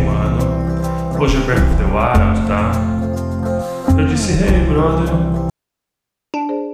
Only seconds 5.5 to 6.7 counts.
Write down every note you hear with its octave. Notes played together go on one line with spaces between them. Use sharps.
D4
G#4 C5 D5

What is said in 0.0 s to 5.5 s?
mano Hoje é Breath of the Wild tá Eu disse hey brother